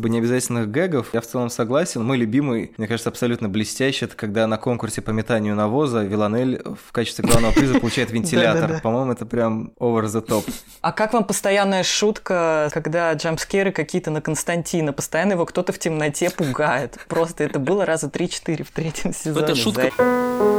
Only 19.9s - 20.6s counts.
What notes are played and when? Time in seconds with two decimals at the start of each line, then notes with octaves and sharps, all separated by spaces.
19.99 B3
20.40 G#3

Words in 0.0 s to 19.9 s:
бы необязательных гэгов, я в целом согласен. Мой любимый, мне кажется, абсолютно блестящий, это когда на конкурсе по метанию навоза Виланель в качестве главного приза получает вентилятор. По-моему, это прям over the top. А как вам постоянная шутка, когда джампскеры какие-то на Константина, постоянно его кто-то в темноте пугает? Просто это было раза 3-4 в третьем сезоне. Это шутка